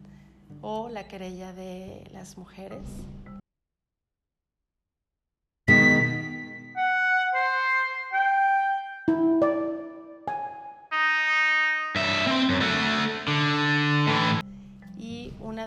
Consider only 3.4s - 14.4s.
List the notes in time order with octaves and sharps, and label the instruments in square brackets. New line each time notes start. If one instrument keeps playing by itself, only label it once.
[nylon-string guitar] B2 D#3 G#3 [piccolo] B6
[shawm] F#5
C5
G5
[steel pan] E4
D5
G#5
[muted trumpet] D#4
[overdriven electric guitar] G2 E5
C4 C6
F#2
A3 F#4
D3
A2 E3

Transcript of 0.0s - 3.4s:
o la querella de las mujeres.